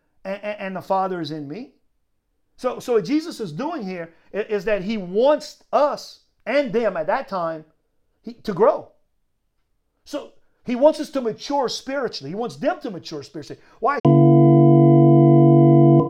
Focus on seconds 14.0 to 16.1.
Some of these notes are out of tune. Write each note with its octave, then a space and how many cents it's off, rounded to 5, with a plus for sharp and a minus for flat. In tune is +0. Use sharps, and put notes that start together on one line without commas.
D3 -40 A#3 +45 E4 +35